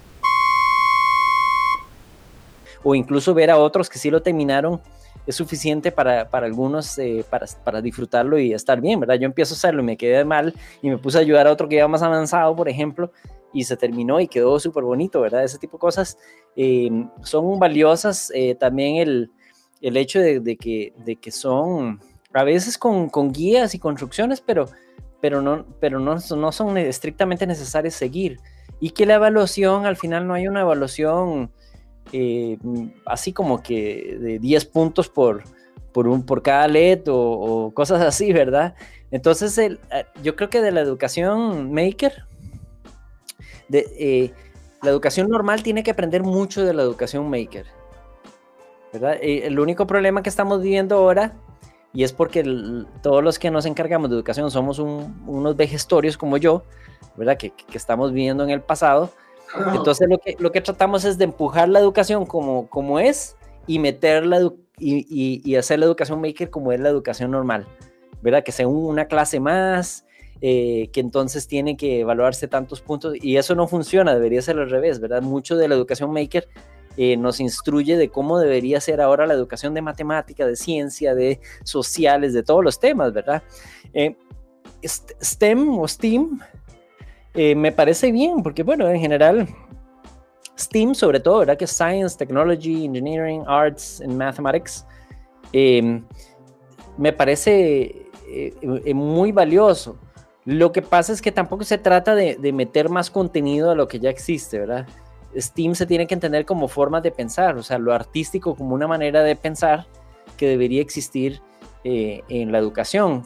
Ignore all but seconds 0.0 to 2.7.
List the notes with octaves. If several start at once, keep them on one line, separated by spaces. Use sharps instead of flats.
C6 C#6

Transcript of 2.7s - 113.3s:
o incluso ver a otros que sí lo terminaron es suficiente para, para algunos para, para, disfrutarlo y estar bien, ¿verdad? Yo empiezo a hacerlo y me quedé mal y me puse a ayudar a otro que iba más avanzado, por ejemplo, y se terminó y quedó súper bonito, ¿verdad? Ese tipo de cosas em, son valiosas. también el, el hecho de, que, de que son a veces con, guías y construcciones, pero, pero, no, pero no, no son estrictamente necesarias seguir. Y que la evaluación, al final no hay una evaluación eh, así como que de 10 puntos por, por, un, por cada LED o, cosas así, ¿verdad? Entonces, el, eh, yo creo que de la educación maker, de, eh, la educación normal tiene que aprender mucho de la educación maker, ¿verdad? el único problema que estamos viviendo ahora, y es porque todos los que nos encargamos de educación somos unos vejestorios como yo, ¿verdad? Que, que, estamos viviendo en el pasado. Entonces lo que, lo que tratamos es de empujar la educación como, como es y meter la, y, hacer la educación maker como es la educación normal, ¿verdad? Que sea una clase más, eh, que entonces tiene que evaluarse tantos puntos y eso no funciona, debería ser al revés, ¿verdad? Mucho de la educación maker eh, nos instruye de cómo debería ser ahora la educación de matemática, de ciencia, de sociales, de todos los temas, ¿verdad? Eh, STEM o STEAM me parece bien, porque bueno, en general STEAM sobre todo, ¿verdad? Que Science, Technology, Engineering, Arts and Mathematics. Em, me parece eh, eh, muy valioso. Lo que pasa es que tampoco se trata de, meter más contenido a lo que ya existe, ¿verdad? STEAM se tiene que entender como forma de pensar, o sea, lo artístico como una manera de pensar que debería existir eh, en la educación.